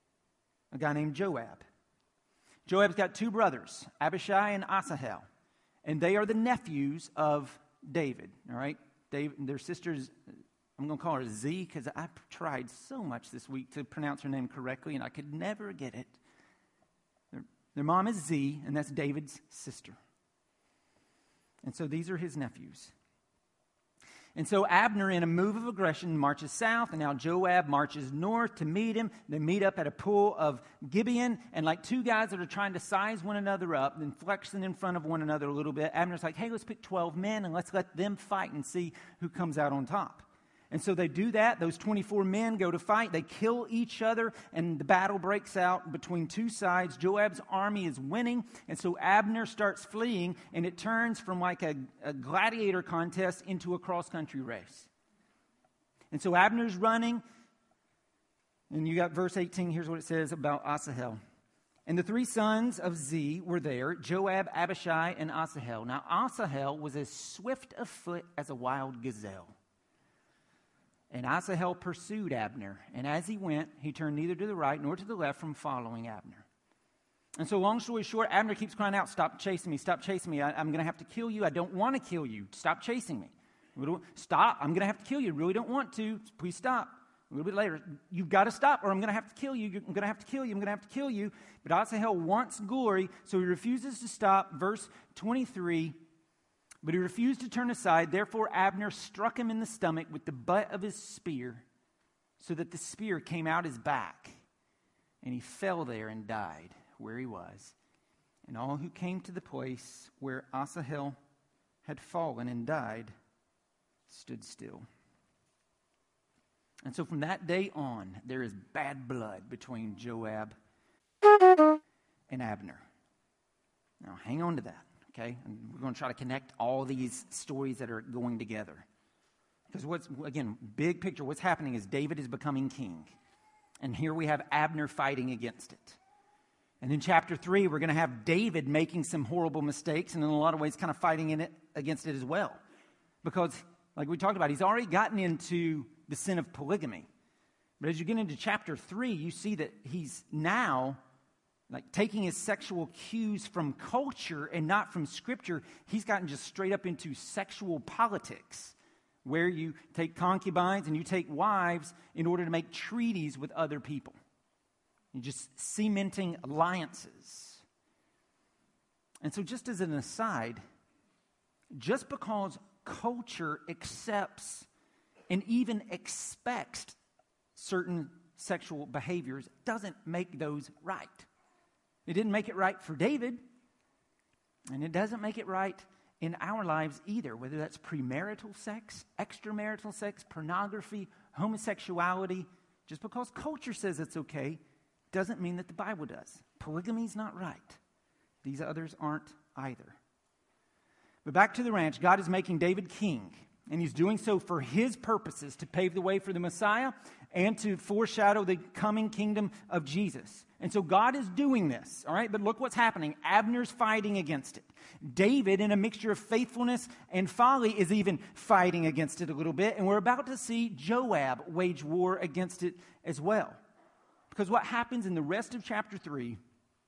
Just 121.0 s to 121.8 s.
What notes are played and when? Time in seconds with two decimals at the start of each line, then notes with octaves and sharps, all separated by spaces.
121.23 G#4
121.40 F#4
121.58 D#4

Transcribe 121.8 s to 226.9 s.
and Abner. Now, hang on to that okay? And we're going to try to connect all these stories that are going together. Because what's, again, big picture, what's happening is David is becoming king. And here we have Abner fighting against it. And in chapter three, we're going to have David making some horrible mistakes and in a lot of ways kind of fighting in it against it as well. Because, like we talked about, he's already gotten into the sin of polygamy. But as you get into chapter three, you see that he's now like taking his sexual cues from culture and not from scripture, he's gotten just straight up into sexual politics, where you take concubines and you take wives in order to make treaties with other people. You're just cementing alliances. And so, just as an aside, just because culture accepts and even expects certain sexual behaviors doesn't make those right. It didn't make it right for David, and it doesn't make it right in our lives either, whether that's premarital sex, extramarital sex, pornography, homosexuality. Just because culture says it's okay doesn't mean that the Bible does. Polygamy is not right. These others aren't either. But back to the ranch, God is making David king. And he's doing so for his purposes to pave the way for the Messiah and to foreshadow the coming kingdom of Jesus. And so God is doing this, all right? But look what's happening. Abner's fighting against it. David, in a mixture of faithfulness and folly, is even fighting against it a little bit. And we're about to see Joab wage war against it as well. Because what happens in the rest of chapter 3